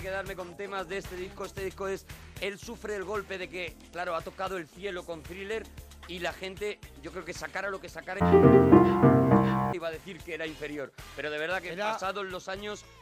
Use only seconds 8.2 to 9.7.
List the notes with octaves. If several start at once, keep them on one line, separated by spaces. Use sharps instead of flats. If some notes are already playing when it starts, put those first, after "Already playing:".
Already playing: F2
G4
C3 A#3
G4
C2 F4
C3 A#3
C2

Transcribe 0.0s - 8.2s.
quedarme con temas de este disco. Este disco es, él sufre el golpe de que, claro, ha tocado el cielo con thriller y la gente, yo creo que sacara lo que sacara